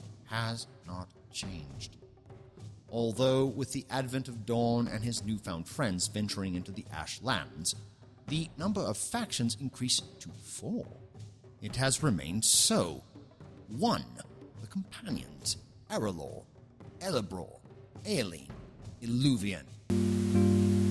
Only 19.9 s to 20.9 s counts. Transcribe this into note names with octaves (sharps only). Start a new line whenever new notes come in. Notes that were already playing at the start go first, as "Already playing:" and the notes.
Already playing: G2 G3 A#3 F4
G2 G3 A#3 F4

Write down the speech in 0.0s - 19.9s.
has not changed. Although, with the advent of Dawn and his newfound friends venturing into the Ash Lands, the number of factions increased to four. It has remained so. One, the Companions, Erelor, Elebror, Aeline, Illuvian,